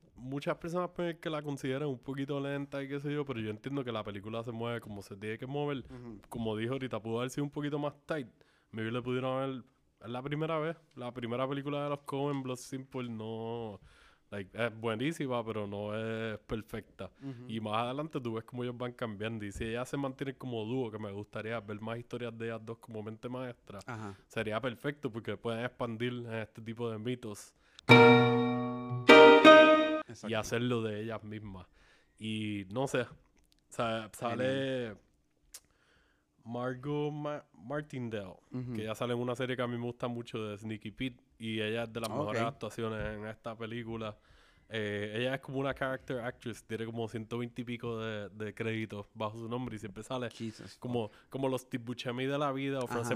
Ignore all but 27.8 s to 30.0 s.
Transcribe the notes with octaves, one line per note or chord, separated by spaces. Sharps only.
B2 A#4
D4 G4 A#4 D#5
D#4 D#5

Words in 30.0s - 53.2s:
y hacerlo de ellas mismas. Y no sé, sa- sale Margot Ma- Martindale, que ya sale en una serie que a mí me gusta mucho de Sneaky Pete y ella es de las mejores actuaciones en esta película. Eh, ella es como una character actress, tiene como 120 y pico de, de créditos bajo su nombre y siempre sale Jesus. como, como los Steve Buscemi de la vida o Frances.